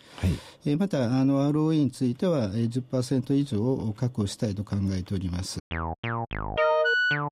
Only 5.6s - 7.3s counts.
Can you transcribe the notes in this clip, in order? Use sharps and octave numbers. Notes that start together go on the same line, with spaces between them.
E2
A#2
G#1
A#4 D#5
F#6
D3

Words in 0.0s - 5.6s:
はい。えー、また、あの、ROE については10%以上を確保したいと考えております。